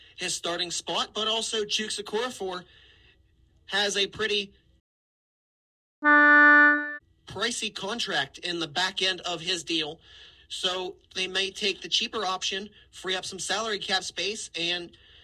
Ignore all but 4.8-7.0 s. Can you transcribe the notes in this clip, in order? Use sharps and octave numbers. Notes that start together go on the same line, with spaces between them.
D4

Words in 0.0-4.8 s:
his starting spot, but also Okorafor has a pretty